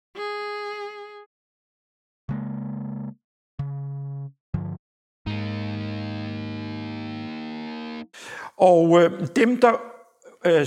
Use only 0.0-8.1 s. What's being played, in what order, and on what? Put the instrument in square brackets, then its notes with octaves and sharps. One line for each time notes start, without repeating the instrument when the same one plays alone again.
[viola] G#4
[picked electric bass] C#3 G#3 A#3
C#3
G2 D3 F3
[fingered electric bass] G#2 [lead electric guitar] A#3 D#4